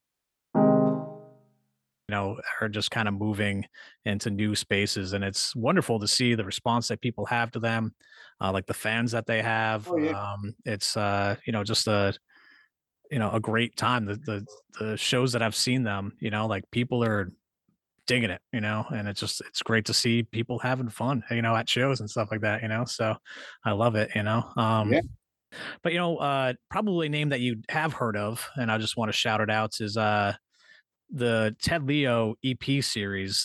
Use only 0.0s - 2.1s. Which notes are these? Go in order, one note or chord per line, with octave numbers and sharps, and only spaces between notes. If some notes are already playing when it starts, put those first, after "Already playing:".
C3 D#3 G#3